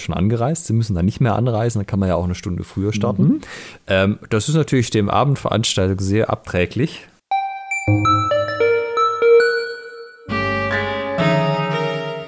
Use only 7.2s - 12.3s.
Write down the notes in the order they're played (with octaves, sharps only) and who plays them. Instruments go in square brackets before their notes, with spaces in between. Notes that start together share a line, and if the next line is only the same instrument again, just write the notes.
[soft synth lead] G5
D7
G#2
E6
D5
A6
A#4
E6
A#4
F#6
[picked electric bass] G1 A3 [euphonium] C#4 [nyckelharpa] G4
[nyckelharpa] G#3 [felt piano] G#6 A6 B6
[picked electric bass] D3 D#3 F3 [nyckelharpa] D#4 [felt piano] G#4 E5
[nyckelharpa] A#4